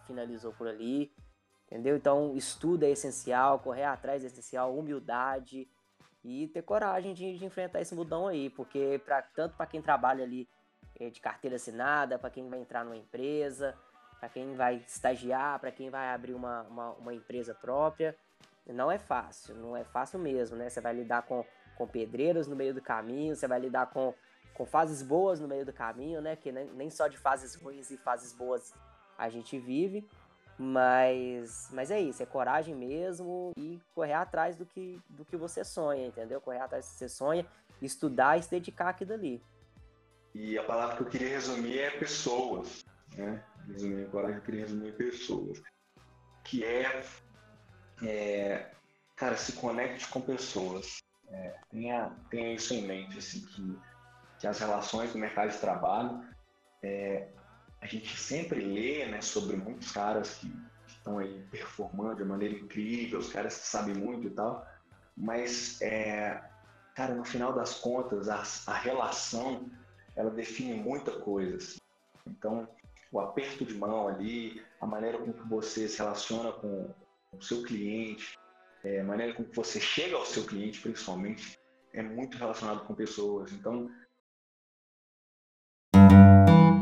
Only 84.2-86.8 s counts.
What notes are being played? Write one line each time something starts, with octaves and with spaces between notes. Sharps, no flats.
G2
G2
E3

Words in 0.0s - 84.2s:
finalizou por ali, entendeu? Então estudo é essencial, correr atrás é essencial, humildade e ter coragem de, de enfrentar esse mudão aí, porque pra, tanto para quem trabalha ali é, de carteira assinada, para quem vai entrar numa empresa, para quem vai estagiar, para quem vai abrir uma, uma, uma empresa própria, não é fácil, não é fácil mesmo, né? Você vai lidar com, com pedreiros no meio do caminho, você vai lidar com, com fases boas no meio do caminho, né? Que nem, nem só de fases ruins e fases boas a gente vive, mas, mas é isso, é coragem mesmo e correr atrás do que, do que você sonha, entendeu? Correr atrás do que você sonha, estudar e se dedicar aquilo ali. E a palavra que eu queria resumir é pessoas, né? Resumir a coragem, eu queria resumir pessoas. Que é é, cara, se conecte com pessoas. É, tenha, tenha isso em mente, assim, que, que as relações do mercado de trabalho, é, a gente sempre lê né, sobre muitos caras que estão aí performando de maneira incrível, os caras que sabem muito e tal, mas, é, cara, no final das contas, a, a relação, ela define muita coisa. Assim. Então, o aperto de mão ali, a maneira com que você se relaciona com, o seu cliente, é, a maneira como você chega ao seu cliente, principalmente, é muito relacionado com pessoas. Então,